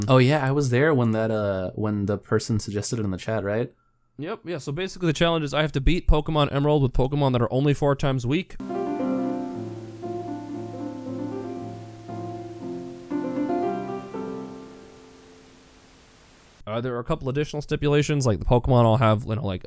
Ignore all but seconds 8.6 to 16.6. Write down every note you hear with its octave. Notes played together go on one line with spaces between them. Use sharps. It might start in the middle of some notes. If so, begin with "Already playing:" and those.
Already playing: C3 G3
F4
G4
D4
C3 G3 C4
F4
D4
A2 F3
A2 F3 F4
F4
D4
D4
A2 F3 F4
C4
D4
A2 F3 C4
D4
G4
F4
A2 F3
A2 F3 F4
C3 F3
C3 F3 D4
C4
D4
F4
C3 G3 G4
G4
C3 G3 A4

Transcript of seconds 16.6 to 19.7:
Uh, there are a couple additional stipulations, like the Pokemon all have you know like